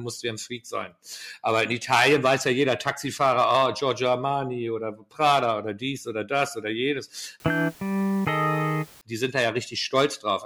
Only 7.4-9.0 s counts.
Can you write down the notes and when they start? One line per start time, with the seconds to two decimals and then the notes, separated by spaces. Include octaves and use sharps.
7.46 E3 D4 G6
7.81 G3
8.27 D#3 G#4 A4 D#5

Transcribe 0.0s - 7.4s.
musst du ja ein Freak sein. Aber in Italien weiß ja jeder Taxifahrer, oh, Giorgio Armani oder Prada oder dies oder das oder jedes.